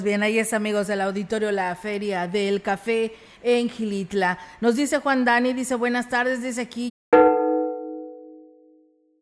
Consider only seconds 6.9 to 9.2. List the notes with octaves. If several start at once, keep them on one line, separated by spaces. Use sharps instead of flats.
D#4 A4 B4 F#5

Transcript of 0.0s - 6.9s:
bien, ahí es amigos del auditorio la feria del café en Gilitla. Nos dice Juan Dani, dice buenas tardes, dice aquí